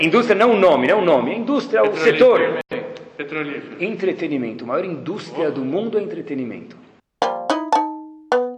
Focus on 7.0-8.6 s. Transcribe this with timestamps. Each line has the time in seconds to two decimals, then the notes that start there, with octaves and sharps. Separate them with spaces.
7.22 F3 G3 A#3
7.50 D#4 E4 D#5
7.72 D#4 A5
8.32 B3